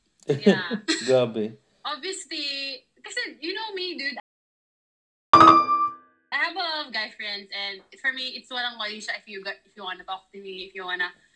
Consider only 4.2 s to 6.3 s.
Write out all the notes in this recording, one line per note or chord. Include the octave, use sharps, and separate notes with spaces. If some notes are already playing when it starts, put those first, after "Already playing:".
D6
D#6
D6